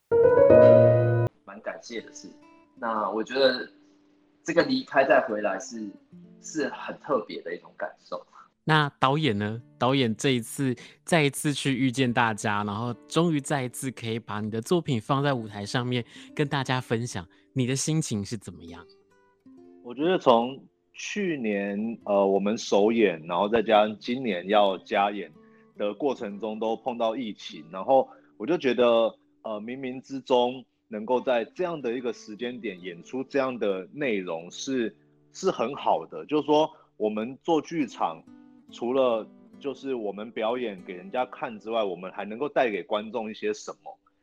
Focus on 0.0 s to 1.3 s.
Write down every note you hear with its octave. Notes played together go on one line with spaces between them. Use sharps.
A#4
B4
C#5
A#2 B4 D#5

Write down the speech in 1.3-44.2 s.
蛮感谢的事。那我觉得这个离开再回来是是很特别的一种感受。那导演呢？导演这一次再一次去遇见大家，然后终于再一次可以把你的作品放在舞台上面跟大家分享，你的心情是怎么样？我觉得从去年呃我们首演，然后再加上今年要加演。的过程中都碰到疫情，然后我就觉得，呃，冥冥之中能够在这样的一个时间点演出这样的内容是是很好的。就是说，我们做剧场，除了就是我们表演给人家看之外，我们还能够带给观众一些什么？